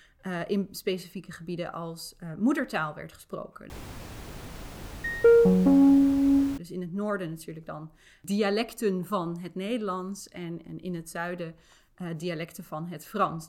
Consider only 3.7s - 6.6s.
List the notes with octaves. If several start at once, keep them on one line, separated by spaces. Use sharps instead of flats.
A#6
A#4
F#3
C#4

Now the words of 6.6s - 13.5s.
Dus in het noorden natuurlijk dan dialecten van het Nederlands en, en in het zuiden uh, dialecten van het Frans.